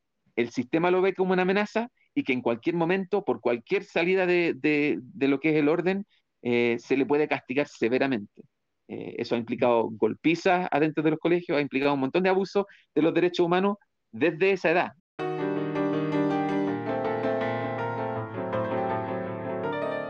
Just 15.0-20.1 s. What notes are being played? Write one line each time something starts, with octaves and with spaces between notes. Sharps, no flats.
D#3 F#4
G3 D4
D#3
G3 D4
D#3
G3 D4
D#3 G4
G3 D4
A#2
A3 C4
A#2 A4
A3 C4
A#2
A3 C4
A#2 A#4
A3 C4
A2
F#3 A3 C4
A2 C5
C5
F#3 A3 C4
G4
A2 A4
F#3 A3 C4
A2
F#3 A3 C4
D3 A#4
D5
A3 C4 D#5
D5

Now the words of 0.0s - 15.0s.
el sistema lo ve como una amenaza y que en cualquier momento, por cualquier salida de, de, lo que es el orden, eh, se le puede castigar severamente. Eh, eso ha implicado golpizas adentro de los colegios, ha implicado un montón de abusos de los derechos humanos desde esa edad.